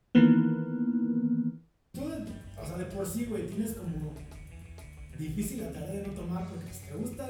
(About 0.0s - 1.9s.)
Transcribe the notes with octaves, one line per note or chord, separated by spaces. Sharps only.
D#3 E3 A#3 B3